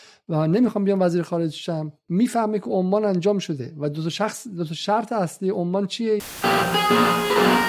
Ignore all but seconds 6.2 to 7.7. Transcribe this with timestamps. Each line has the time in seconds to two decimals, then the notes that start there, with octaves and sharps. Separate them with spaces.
6.44 A#2 F3 A#3 G4
6.74 G#4
6.90 A#2 F3 A#3 G#4
7.30 B4
7.36 B2 F#3 A#3 D4 F4 A#4